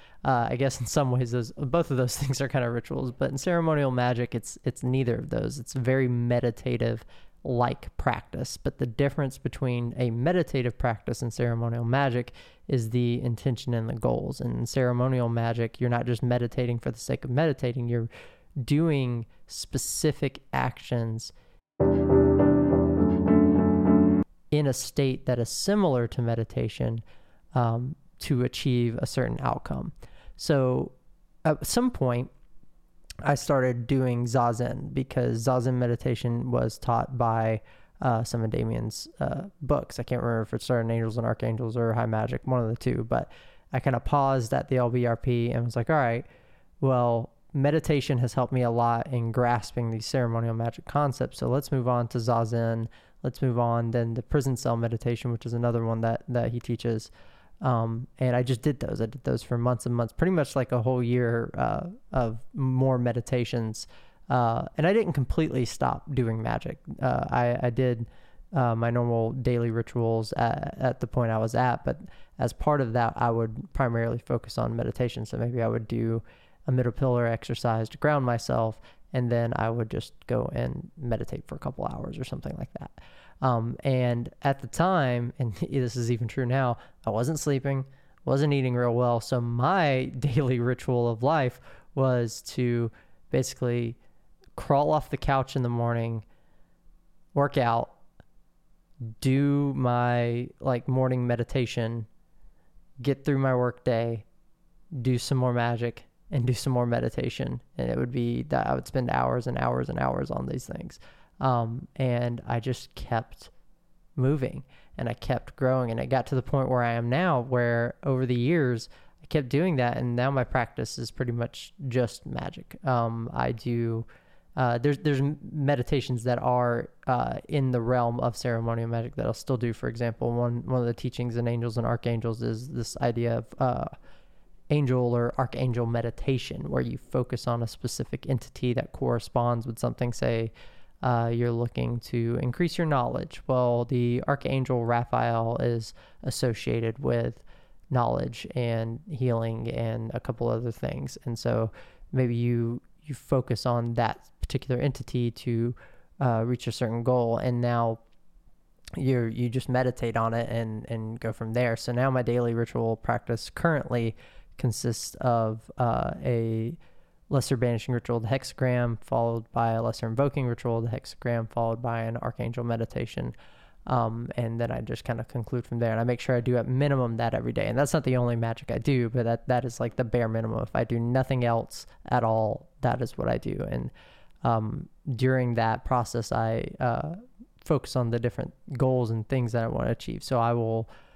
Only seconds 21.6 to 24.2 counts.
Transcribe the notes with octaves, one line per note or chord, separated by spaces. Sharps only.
E2 C3 G3 D4
E2 C3 G3 D4
E2 C3 G3 D4
E2 C3 G3 D4
F#2 D3 A3
F#2 D3 A3
F#2 D3 A3
F#2 D3 A3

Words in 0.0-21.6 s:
uh, I guess in some ways, those both of those things are kind of rituals. But in ceremonial magic, it's it's neither of those. It's very meditative like practice. But the difference between a meditative practice and ceremonial magic is the intention and the goals. And in ceremonial magic, you're not just meditating for the sake of meditating, you're doing specific actions